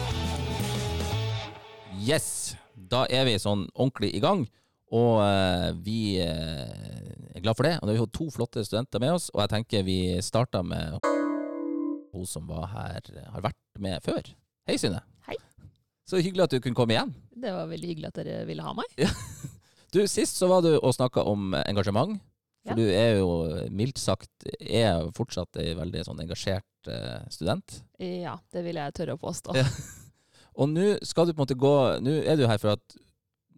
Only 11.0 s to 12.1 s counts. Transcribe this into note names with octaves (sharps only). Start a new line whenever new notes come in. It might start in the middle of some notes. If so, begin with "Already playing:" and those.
D4 E4 B4 C#5 D#5 C6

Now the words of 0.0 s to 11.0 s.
Yes! Da er vi sånn ordentlig i gang. Og uh, vi uh, er glad for det. Og har vi har to flotte studenter med oss, og jeg tenker vi starter med